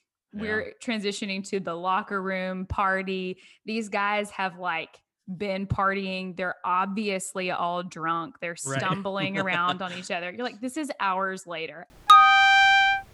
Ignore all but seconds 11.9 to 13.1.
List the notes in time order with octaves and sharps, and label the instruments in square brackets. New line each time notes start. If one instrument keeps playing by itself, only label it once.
[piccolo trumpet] G5 [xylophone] D#6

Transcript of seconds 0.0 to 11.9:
Yeah. we're transitioning to the locker room party. These guys have like been partying. They're obviously all drunk. They're Right. stumbling around on each other. You're like this is hours later.